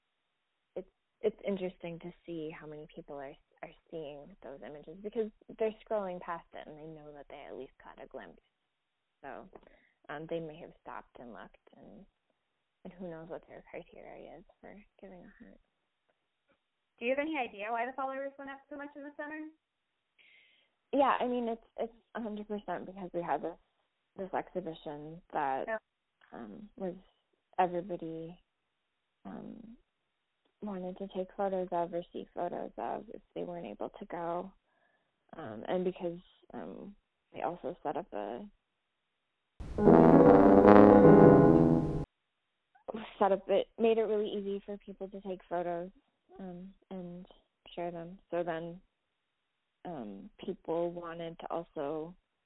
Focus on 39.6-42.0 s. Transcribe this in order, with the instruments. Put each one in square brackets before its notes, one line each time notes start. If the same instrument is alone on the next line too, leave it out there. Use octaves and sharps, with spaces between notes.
[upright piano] G#3
[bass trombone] E2 [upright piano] G3 A#3
[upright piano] C#4
B3
[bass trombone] G2 [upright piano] G3 A#3
[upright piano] A#3
G#3 B3
[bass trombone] G#2 [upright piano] B3
[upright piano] C#4
G#3 B3
[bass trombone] G2 [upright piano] E3 G#3
[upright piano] C#3 E3
[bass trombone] E2 [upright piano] D#3